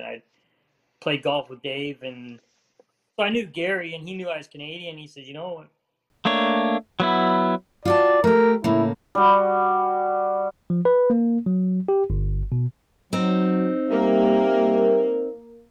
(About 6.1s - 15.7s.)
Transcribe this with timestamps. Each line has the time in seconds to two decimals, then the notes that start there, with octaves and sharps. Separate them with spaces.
6.25 A3 A#3 D4 C#5
7.00 F#3 B3 E4
7.85 F4 F#4 D5 A5
8.24 A3 G4 A#4
8.64 A2 C#3 A#3 E4
9.15 G3 F#4
10.70 F3
10.85 B4
11.10 A#3
11.46 F#3
11.88 G4
12.10 G1
12.52 B2
13.13 F#3 C4 D#4
13.90 G3 A#3 G4 A#4 E5